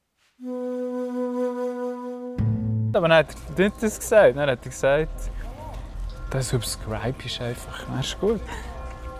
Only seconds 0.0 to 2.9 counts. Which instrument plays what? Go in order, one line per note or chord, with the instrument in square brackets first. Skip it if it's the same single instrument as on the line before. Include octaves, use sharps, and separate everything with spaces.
[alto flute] B3
[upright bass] A2